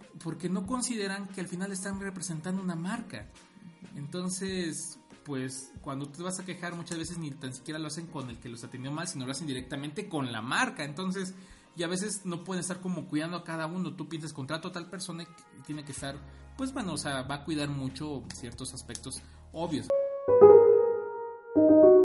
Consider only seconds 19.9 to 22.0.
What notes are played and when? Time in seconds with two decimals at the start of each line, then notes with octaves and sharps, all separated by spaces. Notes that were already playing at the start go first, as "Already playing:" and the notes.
Already playing: C#5
20.28 B4
20.41 G#4
20.49 A#4
21.56 D#4
21.69 D#4
21.83 F#4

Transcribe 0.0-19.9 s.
porque no consideran que al final están representando una marca. Entonces, pues cuando te vas a quejar muchas veces ni tan siquiera lo hacen con el que los atendió mal, sino lo hacen directamente con la marca. Entonces, y a veces no pueden estar como cuidando a cada uno. Tú piensas contrato a tal persona tiene que estar, pues bueno, o sea, va a cuidar mucho ciertos aspectos obvios.